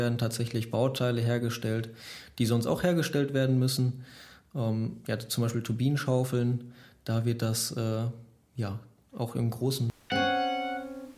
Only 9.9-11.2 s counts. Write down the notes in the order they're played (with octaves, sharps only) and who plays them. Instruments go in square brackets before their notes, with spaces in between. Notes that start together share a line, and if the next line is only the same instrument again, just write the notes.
[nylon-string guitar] C4 C#4 [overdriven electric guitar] F#5